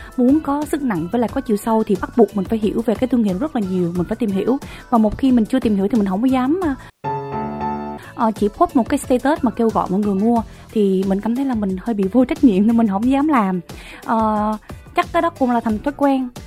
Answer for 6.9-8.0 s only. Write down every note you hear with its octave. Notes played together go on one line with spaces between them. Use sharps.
C#3 A5
D2 A5
D2 A5